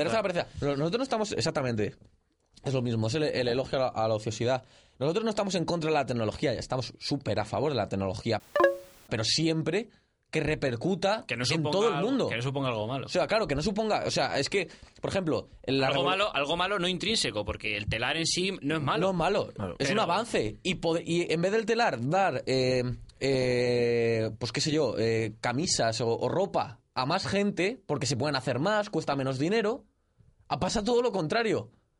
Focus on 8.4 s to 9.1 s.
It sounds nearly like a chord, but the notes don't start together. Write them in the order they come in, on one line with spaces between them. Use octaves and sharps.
D5 F4 C#5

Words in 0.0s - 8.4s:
derecho a la pereza. No, Nosotros no estamos, exactamente, es lo mismo, es el, el elogio a la, a la ociosidad. Nosotros no estamos en contra de la tecnología, estamos súper a favor de la tecnología,